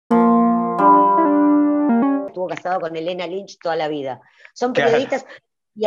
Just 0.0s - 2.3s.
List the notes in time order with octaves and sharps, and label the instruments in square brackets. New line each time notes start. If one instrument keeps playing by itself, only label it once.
[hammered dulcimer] F3 [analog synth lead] A#3
[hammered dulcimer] G3 [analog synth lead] D4
[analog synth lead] E4
D4
A#3
C#4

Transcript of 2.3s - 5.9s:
estuvo casado con Elena Lynch toda la vida, son Claro. Y